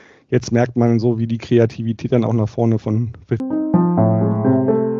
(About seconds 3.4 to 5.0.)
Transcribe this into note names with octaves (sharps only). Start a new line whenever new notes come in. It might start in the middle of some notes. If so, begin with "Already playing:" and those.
Already playing: C4
D#4
F3
A2
G#3
C3
A3